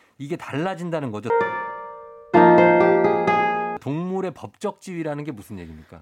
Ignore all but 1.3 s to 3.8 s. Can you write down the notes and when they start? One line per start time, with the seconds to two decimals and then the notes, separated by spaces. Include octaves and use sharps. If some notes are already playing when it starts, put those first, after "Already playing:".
Already playing: A#4 C5
1.41 D5
2.34 F3 A#3 D#4 C5
2.58 C5
2.80 G4
3.04 G#4
3.27 G#4